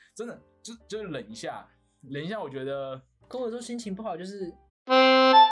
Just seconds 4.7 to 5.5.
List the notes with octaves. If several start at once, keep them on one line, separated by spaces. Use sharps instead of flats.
C4
A5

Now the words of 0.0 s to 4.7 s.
真的就就是冷一下，冷一下，我觉得跟我说心情不好，就是